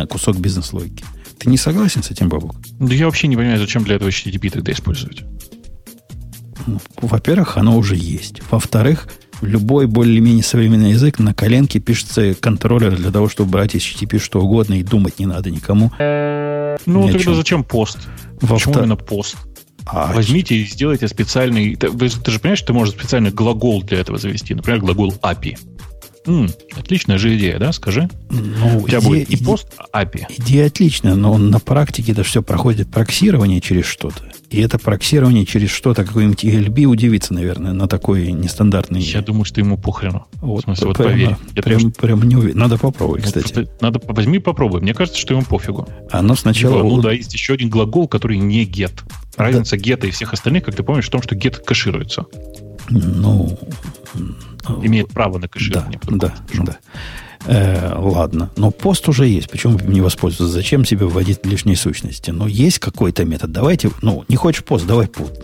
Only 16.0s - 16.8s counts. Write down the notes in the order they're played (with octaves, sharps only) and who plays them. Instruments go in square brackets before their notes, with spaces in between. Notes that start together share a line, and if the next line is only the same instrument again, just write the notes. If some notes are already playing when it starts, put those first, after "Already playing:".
Already playing: [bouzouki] D3 [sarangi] D4